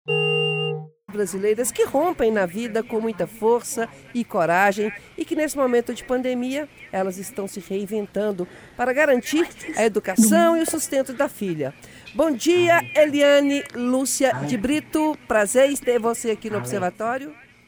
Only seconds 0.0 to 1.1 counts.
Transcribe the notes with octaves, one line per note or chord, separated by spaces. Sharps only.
D#3 G#4 A#4 F7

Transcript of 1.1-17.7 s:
brasileiras que rompem na vida com muita força e coragem e que nesse momento de pandemia elas estão se reinventando para garantir a educação e o sustento da filha. Bom dia, Eliane Lúcia de Brito. Prazer em ter você aqui no Observatório.